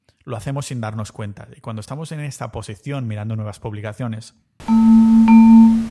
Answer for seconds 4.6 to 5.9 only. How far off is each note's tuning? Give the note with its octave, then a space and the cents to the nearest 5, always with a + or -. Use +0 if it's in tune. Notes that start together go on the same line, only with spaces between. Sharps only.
A3 +35
A3 +45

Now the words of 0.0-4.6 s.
lo hacemos sin darnos cuenta. Y cuando estamos en esta posición mirando nuevas publicaciones,